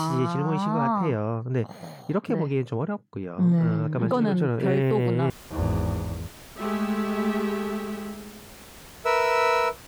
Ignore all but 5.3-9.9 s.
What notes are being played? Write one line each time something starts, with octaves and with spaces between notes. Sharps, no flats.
G#1 E2
G#3 A3 G4 E5
A#4 B4 E5 E6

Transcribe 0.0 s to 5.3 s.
취지의 질문이신 것 같아요. 근데 이렇게 네. 보기엔 좀 어렵고요. 네. 어, 아까 말씀드린 것처럼 별도구나.